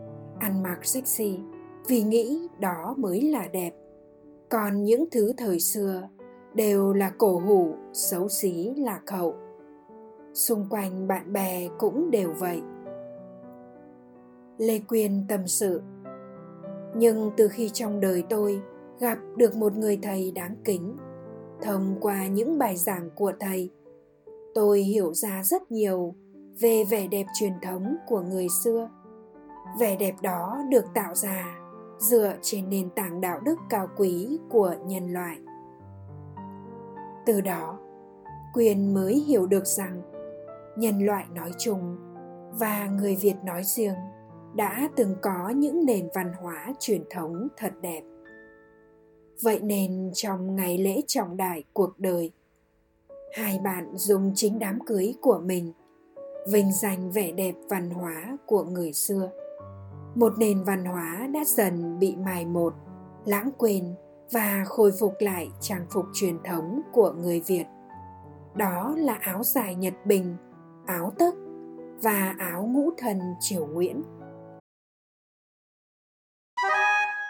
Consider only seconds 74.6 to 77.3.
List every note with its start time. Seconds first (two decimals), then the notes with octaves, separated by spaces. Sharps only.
76.58 B5
76.63 G4
76.68 D#5
76.74 G#5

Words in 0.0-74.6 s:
Ăn mặc sexy, vì nghĩ đó mới là đẹp. Còn những thứ thời xưa đều là cổ hủ, xấu xí, lạc hậu. Xung quanh bạn bè cũng đều vậy. Lê quyên tâm sự, nhưng từ khi trong đời tôi gặp được một người thầy đáng kính, thông qua những bài giảng của thầy, tôi hiểu ra rất nhiều về vẻ đẹp truyền thống của người xưa. Vẻ đẹp đó được tạo ra dựa trên nền tảng đạo đức cao quý của nhân loại. Từ đó quyền mới hiểu được rằng nhân loại nói chung và người việt nói riêng đã từng có những nền văn hóa truyền thống thật đẹp. Vậy nên trong ngày lễ trọng đại cuộc đời, hai bạn dùng chính đám cưới của mình vinh danh vẻ đẹp văn hóa của người xưa. Một nền văn hóa đã dần bị mài một, lãng quên và khôi phục lại trang phục truyền thống của người việt. Đó là áo dài nhật bình, áo tấc và áo ngũ thần triều nguyễn.